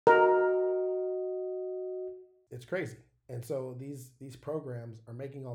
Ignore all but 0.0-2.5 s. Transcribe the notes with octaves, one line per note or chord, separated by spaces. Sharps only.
F#4 A#4 D#5